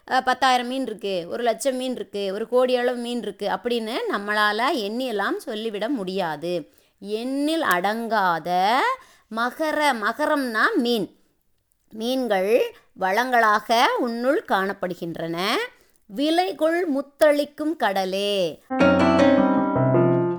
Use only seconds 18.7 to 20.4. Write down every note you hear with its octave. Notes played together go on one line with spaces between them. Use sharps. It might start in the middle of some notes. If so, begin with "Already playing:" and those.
Already playing: C4
F#2 C#4 D#4
C4 D4 E4
C4 C#4 D#4
G3
G3
C3
F3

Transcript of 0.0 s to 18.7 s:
பத்தாயிரம் மீன் இருக்குது ஒரு லட்சம் மீன் இருக்குது ஒரு கோடி அளவு மீன் இருக்குது அப்படின்னு நம்மளால் எண்ணியெல்லாம் சொல்லிவிட முடியாது. எண்ணில் அடங்காத மகர மகரம்னா மீன். மீன்கள் வளங்களாக உன்னுள் காணப்படுகின்றன. விலைகொள் முத்தளிக்கும் கடலே.